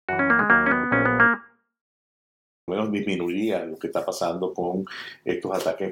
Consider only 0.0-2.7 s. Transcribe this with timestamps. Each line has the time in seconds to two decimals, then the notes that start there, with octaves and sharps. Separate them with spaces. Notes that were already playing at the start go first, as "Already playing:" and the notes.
0.09 F#2 E3 F#4
0.19 C#4
0.30 A#3
0.39 G#3
0.50 D#2 D#3 F#3 A#3
0.66 C#4
0.71 B3
0.91 A#1 A#2 F#3 C#4
1.05 B3
1.20 A#3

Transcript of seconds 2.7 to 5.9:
menos disminuiría lo que está pasando con estos ataques